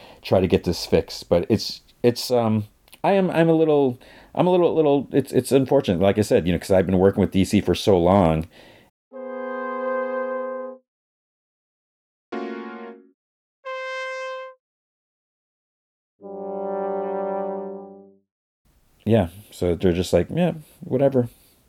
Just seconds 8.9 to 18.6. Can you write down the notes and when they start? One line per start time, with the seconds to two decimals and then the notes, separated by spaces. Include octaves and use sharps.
9.13 B3 G#4 C5
12.32 A3 A#3 C#4 F4 F#4 A#4
13.66 C5
16.22 G2 F#3 G3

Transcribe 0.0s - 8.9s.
try to get this fixed but it's it's um I am. I'm a little. I'm a little. Little. It's. It's unfortunate. Like I said, you know, because I've been working with DC for so long.